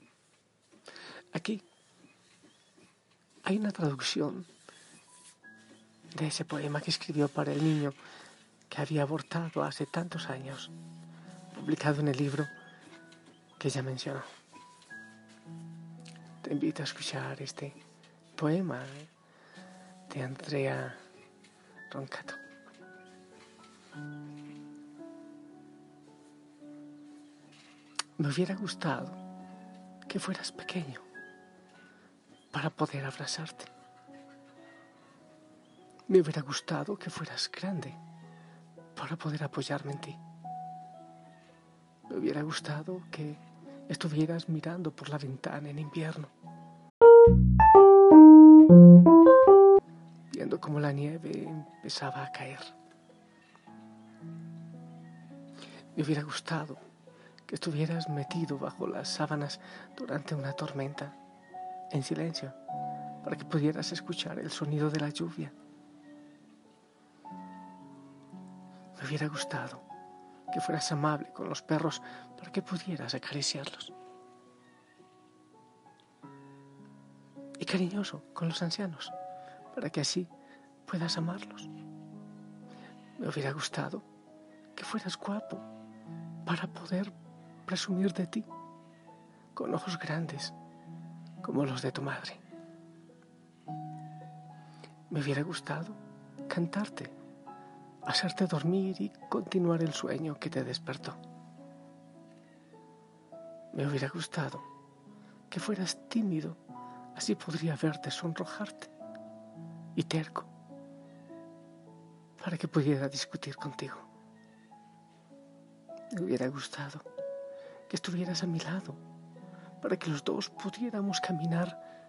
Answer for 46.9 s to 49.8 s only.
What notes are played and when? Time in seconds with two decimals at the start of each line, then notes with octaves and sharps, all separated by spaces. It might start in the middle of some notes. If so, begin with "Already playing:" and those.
47.02 A#4
47.27 B1
47.60 A5
47.75 G4
48.11 D#4
48.69 F3
49.06 E4
49.26 C5
49.48 G4